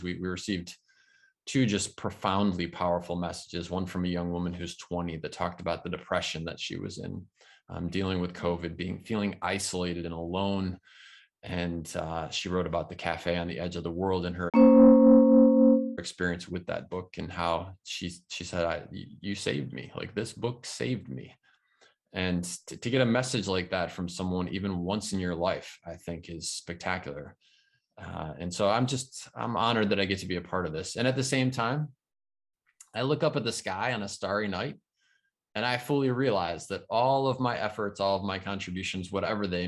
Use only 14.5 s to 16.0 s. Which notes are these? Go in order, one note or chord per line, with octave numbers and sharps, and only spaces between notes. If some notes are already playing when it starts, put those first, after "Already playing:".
A#3 C#4 C5